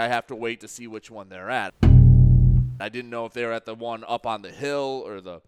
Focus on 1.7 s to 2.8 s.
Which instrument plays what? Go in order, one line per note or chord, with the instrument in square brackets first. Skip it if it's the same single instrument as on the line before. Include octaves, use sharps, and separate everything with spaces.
[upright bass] F1 B1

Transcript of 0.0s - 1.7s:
I have to wait to see which one they're at.